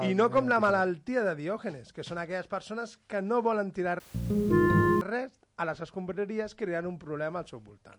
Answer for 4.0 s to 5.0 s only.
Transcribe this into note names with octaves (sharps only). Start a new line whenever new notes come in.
A#1
G#3
G1 D#3 F4
G#2 E3 F3
G#3